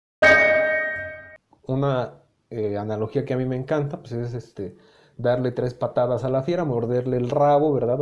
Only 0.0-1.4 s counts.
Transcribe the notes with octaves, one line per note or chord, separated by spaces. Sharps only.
D#5 G6 A#6 C#7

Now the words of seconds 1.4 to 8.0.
una eh, analogía que a mí me encanta, pues es este darle tres patadas a la fiera, morderle el rabo, ¿verdad?